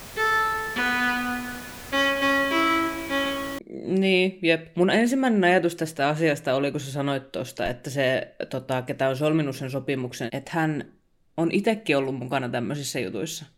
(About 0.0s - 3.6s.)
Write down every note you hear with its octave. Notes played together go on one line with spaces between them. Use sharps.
A4
B3
C#4
C#4
E4
C#4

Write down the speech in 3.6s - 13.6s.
Niin, jep. Mun ensimmäinen ajatus tästä asiasta oli, kun sä sanoit tuosta, että se, tota, ketä on solminut sen sopimuksen, että hän on itsekin ollut mukana tämmöisissä jutuissa.